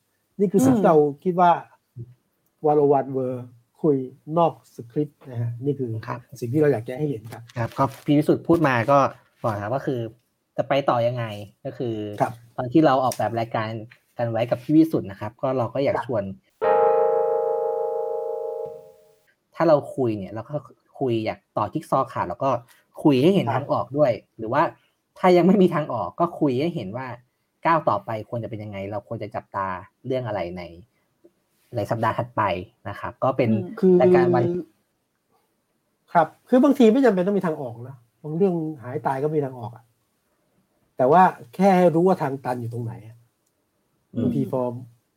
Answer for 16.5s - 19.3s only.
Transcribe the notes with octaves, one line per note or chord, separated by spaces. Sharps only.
A4 A#4 C5 D#5 G#5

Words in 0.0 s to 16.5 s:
นี่คือสิ่งอืมที่เราคิดว่าวันวันเวอร์คุยนอกสคริปต์นะฮะนี่คือครับ สิ่งที่เราอยากจะให้เห็นครับ ครับก็พี่วิสุทธ์พูดมาก็บอกนะครับว่าคือจะไปต่อยังไงก็คือครับ ตอนที่เราออกแบบรายการกันไว้กับพี่วิสุทธ์นะครับ ก็เราก็อยากครับชวน